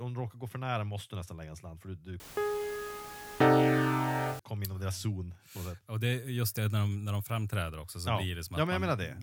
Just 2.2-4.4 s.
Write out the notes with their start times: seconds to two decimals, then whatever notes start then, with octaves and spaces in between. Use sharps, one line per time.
2.37 G#4
3.40 C3 D#4 A4 D5 F#5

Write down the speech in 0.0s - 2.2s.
Om du råkar gå för nära måste du nästan lägga en slant för du, du